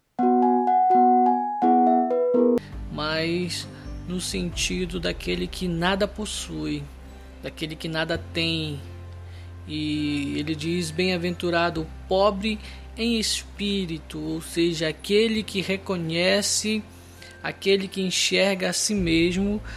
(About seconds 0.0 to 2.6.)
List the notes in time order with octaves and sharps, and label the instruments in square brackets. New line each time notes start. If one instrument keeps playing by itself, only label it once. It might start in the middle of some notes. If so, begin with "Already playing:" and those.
[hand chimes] B3 F#4 F#5
G#5
F#5
B3 F#4 F#5
G#5
B3 E4 G#4 F#5
E5
B4
B3 E4 G#4 A#4